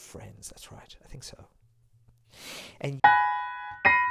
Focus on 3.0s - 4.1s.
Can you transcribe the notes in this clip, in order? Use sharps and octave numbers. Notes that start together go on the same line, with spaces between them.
G#5 B5 F#6 A#6
B5 A#6 C7 D#7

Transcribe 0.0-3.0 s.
Friends. That's right. I think so. And